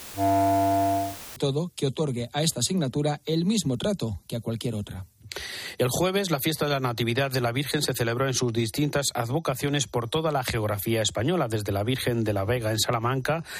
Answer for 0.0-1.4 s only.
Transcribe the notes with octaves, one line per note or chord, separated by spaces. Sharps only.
G2